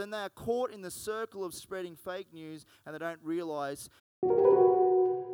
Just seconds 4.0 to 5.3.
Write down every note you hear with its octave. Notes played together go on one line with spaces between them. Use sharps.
F#4
A#4
G4
B4
F#4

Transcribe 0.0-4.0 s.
Then they are caught in the circle of spreading fake news and they don't realize